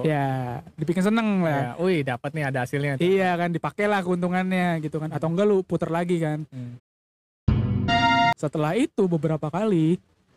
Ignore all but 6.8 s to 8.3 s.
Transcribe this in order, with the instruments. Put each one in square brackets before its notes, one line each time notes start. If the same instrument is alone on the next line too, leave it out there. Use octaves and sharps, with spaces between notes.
[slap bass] G2 B2 B3
[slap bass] C3 E3 A#3 [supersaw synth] F5 A#5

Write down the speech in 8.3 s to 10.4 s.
Setelah itu beberapa kali